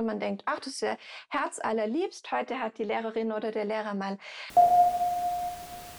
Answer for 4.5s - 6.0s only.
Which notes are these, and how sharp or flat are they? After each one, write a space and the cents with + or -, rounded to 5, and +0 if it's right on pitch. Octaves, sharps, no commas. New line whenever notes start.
F5 +25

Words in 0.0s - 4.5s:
Und man denkt, ach, das ist ja herzallerliebst. Heute hat die Lehrerin oder der Lehrer mal